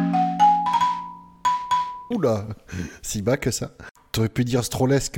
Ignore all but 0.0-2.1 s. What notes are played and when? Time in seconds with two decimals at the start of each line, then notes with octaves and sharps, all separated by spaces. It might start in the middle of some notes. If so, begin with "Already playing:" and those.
Already playing: F3 A#3 C#4
0.13 F#5
0.40 G#5
0.66 B5
0.74 A#5
0.81 B5
1.45 B5
1.71 B5